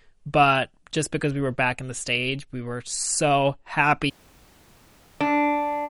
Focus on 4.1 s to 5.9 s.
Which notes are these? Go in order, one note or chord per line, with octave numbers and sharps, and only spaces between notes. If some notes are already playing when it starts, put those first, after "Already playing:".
D4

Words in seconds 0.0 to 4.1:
but. Just because we were back in the stage, we were so happy.